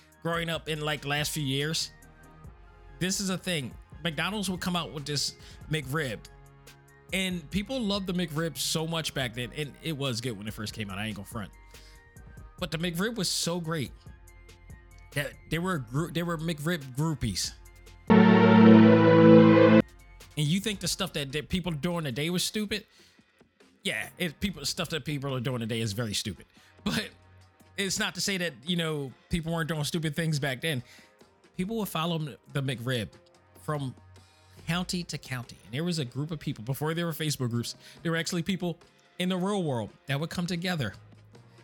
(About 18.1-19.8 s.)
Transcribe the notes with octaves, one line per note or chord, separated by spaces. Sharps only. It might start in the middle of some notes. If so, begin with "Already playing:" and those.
Already playing: A2 F#3 A3 A4 A#4
A2 E3 A3 B4
C5